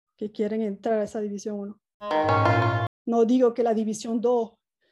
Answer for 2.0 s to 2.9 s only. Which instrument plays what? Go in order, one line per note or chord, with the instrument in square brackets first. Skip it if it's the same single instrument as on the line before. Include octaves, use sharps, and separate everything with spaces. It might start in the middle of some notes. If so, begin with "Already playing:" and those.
Already playing: [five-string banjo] G#3
D#3
[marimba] G#2
[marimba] A#2 [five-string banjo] C#4
[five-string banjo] F4
F4